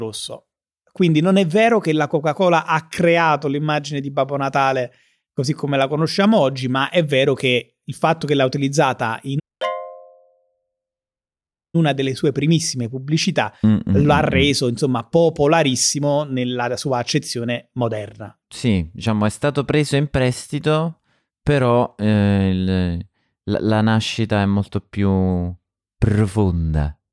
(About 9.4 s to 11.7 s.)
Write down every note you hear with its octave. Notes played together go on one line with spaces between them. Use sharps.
C5 D#5 F5 C6 C7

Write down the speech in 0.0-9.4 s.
rosso. Quindi non è vero che la Coca-Cola ha creato l'immagine di Babbo Natale così come la conosciamo oggi, ma è vero che il fatto che l'ha utilizzata in